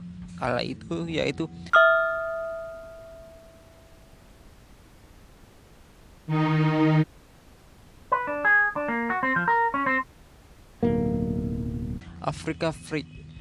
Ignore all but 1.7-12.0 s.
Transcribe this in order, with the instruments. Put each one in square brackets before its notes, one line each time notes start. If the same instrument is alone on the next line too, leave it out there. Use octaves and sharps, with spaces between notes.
[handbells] E5 D#6 F6
[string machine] D#3 D#4
[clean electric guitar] B4
D4
G#4
D4
A#3
F#4
C4
F3
A#4
C#4
C4
[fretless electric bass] D1 B1 A#3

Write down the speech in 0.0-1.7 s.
Kala itu yaitu